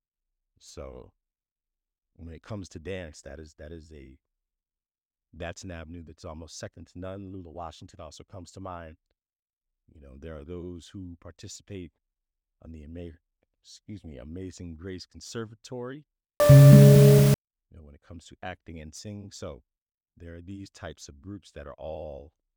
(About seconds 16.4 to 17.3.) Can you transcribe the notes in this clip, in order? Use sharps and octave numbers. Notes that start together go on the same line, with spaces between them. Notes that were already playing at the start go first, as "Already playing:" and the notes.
Already playing: D5
C#3
G#3
G#3
G#3